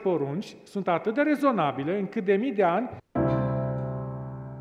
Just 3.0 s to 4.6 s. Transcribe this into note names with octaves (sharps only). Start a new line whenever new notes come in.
D2 C3 G3 C4 E4